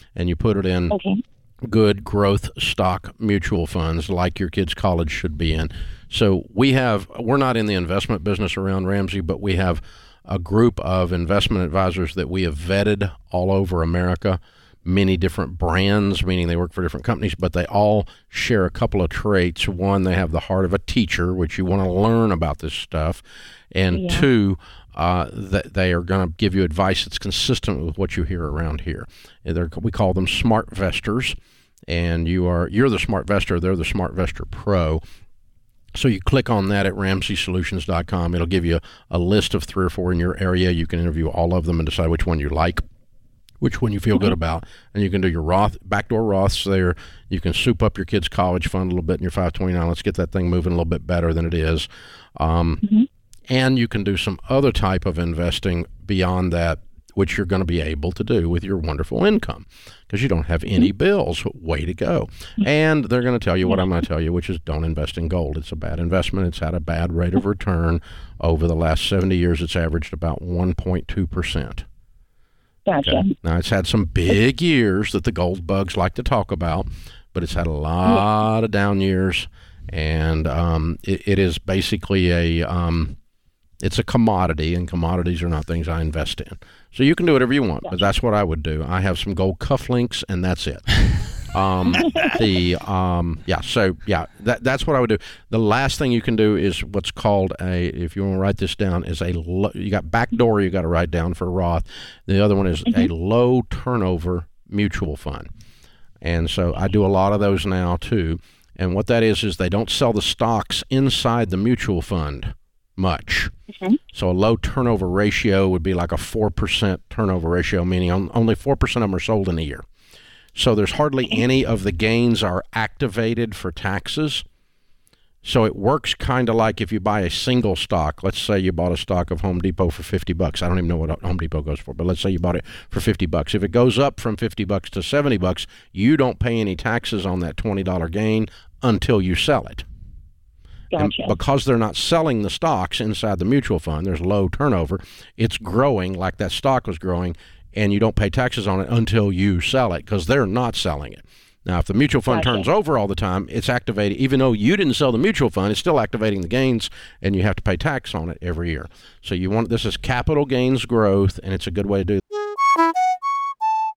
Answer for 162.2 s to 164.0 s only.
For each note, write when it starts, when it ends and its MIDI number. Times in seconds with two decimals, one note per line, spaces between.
162.31 162.54 68
162.57 162.76 85
162.77 162.90 64
162.95 163.12 78
163.23 163.52 85
163.61 163.89 81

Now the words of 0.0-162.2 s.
And you put it in Okay. good growth stock mutual funds like your kids' college should be in. So we have we're not in the investment business around Ramsey, but we have a group of investment advisors that we have vetted all over America, many different brands, meaning they work for different companies, but they all share a couple of traits. One, they have the heart of a teacher, which you want to learn about this stuff, and Yeah. two, uh, that they are going to give you advice that's consistent with what you hear around here. They're, we call them SmartVestors, and you are you're the smart vestor. They're the SmartVestor Pro. So you click on that at RamseySolutions.com. It'll give you a list of three or four in your area. You can interview all of them and decide which one you like, which one you feel good about, and you can do your Roth backdoor Roths there. You can soup up your kids' college fund a little bit in your 529. Let's get that thing moving a little bit better than it is. Um, And you can do some other type of investing beyond that, which you're going to be able to do with your wonderful income because you don't have any bills. Way to go. And they're going to tell you what I'm going to tell you, which is don't invest in gold. It's a bad investment. It's had a bad rate of return. Over the last 70 years, it's averaged about 1.2%. Gotcha. Okay. Now, it's had some big years that the gold bugs like to talk about, but it's had a lot of down years, and um, it, it is basically a um, it's a commodity, and commodities are not things I invest in. So you can do whatever you want, but that's what I would do. I have some gold cufflinks, and that's it. Um, the um, yeah, so yeah, that that's what I would do. The last thing you can do is what's called a. If you want to write this down, is a lo- you got backdoor you got to write down for Roth. The other one is a low turnover mutual fund, and so I do a lot of those now too. And what that is is they don't sell the stocks inside the mutual fund much. Mm-hmm. So a low turnover ratio would be like a 4% turnover ratio, meaning on, only 4% of them are sold in a year. So there's hardly mm-hmm. any of the gains are activated for taxes. So it works kind of like if you buy a single stock. Let's say you bought a stock of Home Depot for 50 bucks. I don't even know what Home Depot goes for, but let's say you bought it for 50 bucks. If it goes up from 50 bucks to 70 bucks, you don't pay any taxes on that $20 gain until you sell it. And Gotcha. because they're not selling the stocks inside the mutual fund, there's low turnover. It's growing like that stock was growing, and you don't pay taxes on it until you sell it because they're not selling it. Now, if the mutual fund Gotcha. turns over all the time, it's activated. Even though you didn't sell the mutual fund, it's still activating the gains, and you have to pay tax on it every year. So you want this is capital gains growth, and it's a good way to do